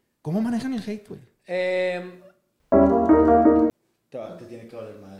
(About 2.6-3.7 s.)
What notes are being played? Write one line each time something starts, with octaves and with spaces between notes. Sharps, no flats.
G3 C#4 E4
A#3
D#4 A#4
A#3
D#4 A#4